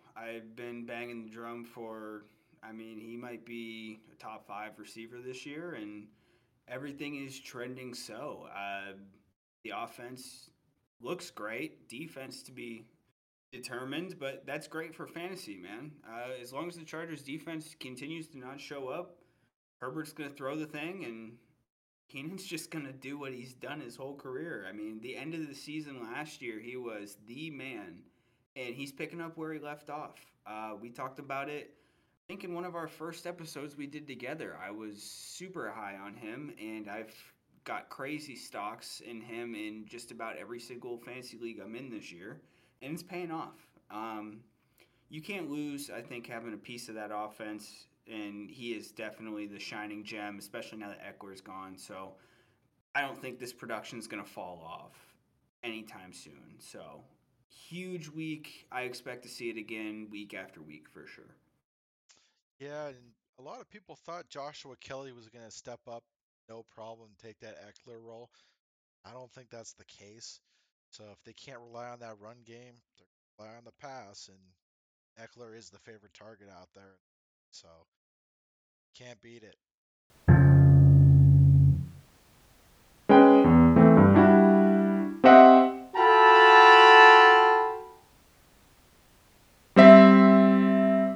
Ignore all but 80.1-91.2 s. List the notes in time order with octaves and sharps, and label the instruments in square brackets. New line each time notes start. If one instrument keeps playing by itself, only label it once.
[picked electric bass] F2 C#3 F3
[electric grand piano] G#3 C#4 B4 G5
E2
E3 A3 C4
G2
G3 D4 E4 F#4
C4 G4 C5 D#5 E5 F#5
[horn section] F4 F#4 A4 G5 A5 B5
[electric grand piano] G3 C4 E5